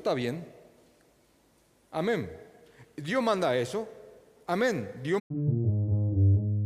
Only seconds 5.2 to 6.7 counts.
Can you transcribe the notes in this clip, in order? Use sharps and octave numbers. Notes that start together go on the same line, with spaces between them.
D3
A#2
G#2
G#2
G2
G#2